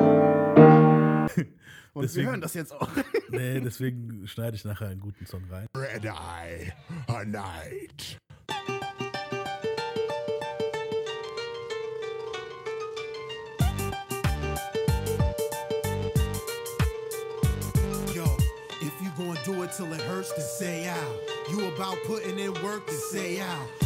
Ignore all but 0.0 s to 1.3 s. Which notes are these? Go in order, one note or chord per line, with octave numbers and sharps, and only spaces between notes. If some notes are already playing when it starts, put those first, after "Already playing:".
Already playing: G2 D#3 A3 C4 D5
D#2 D#3 A#3 D#4